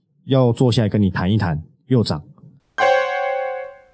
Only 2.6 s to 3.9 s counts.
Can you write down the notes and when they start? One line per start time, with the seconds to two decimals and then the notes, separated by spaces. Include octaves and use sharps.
2.78 C5 C#5 F#5 G5 C6 G6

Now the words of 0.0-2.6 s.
要坐下来跟你谈一谈，又涨，